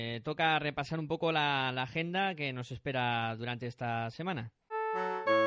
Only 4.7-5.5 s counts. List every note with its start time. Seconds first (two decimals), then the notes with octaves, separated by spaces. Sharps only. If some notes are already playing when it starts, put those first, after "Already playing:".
Already playing: A4
4.94 F#3
5.26 A2 C#5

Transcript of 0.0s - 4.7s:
toca repasar un poco la, la agenda que nos espera durante esta semana.